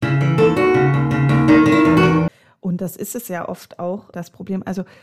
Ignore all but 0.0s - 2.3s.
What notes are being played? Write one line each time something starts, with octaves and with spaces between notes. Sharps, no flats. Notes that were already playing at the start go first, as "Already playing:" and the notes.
C#3 E4
E3
D#2 A4
D#2 F#4
C#3
D#2
C#3
D#2
D#3 D#4
D#3
E4
E2
F#4
D#3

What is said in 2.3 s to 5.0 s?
Und das ist es ja oft auch das Problem. Also